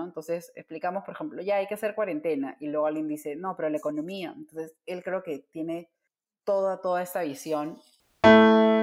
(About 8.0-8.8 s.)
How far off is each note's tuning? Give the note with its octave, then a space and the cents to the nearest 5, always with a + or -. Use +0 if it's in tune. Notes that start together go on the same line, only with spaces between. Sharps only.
A3 +0 E4 +0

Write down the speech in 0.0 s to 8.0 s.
Entonces explicamos, por ejemplo, ya hay que hacer cuarentena y luego alguien dice, no, pero la economía. Entonces él creo que tiene toda, toda esta visión